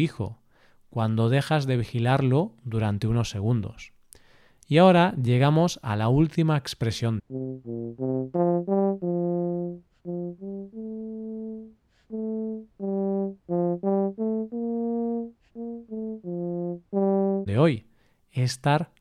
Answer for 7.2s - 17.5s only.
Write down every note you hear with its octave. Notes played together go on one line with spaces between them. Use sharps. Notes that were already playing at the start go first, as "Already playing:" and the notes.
C3
A#2
C3
F3
G3
F3
F3
G3
A3
A3
G3
F3
G3
A3
A#3
A#3
A3
F3
G3